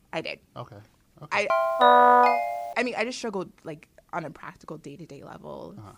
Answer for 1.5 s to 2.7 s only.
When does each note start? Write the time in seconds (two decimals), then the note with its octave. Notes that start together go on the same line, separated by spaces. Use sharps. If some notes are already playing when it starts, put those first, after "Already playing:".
Already playing: E5 G5 C6 F6
1.81 B3 D5
2.23 F5 G#5